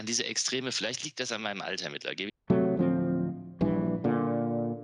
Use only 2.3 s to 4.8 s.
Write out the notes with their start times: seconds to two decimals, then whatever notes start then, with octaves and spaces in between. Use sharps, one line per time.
2.50 C3 F#3 A3
2.77 D1 F3 C4
3.61 A#1 G2 E3
4.04 A#2 D3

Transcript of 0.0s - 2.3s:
diese Extreme, vielleicht liegt das an meinem Alter mittlerweile, gebe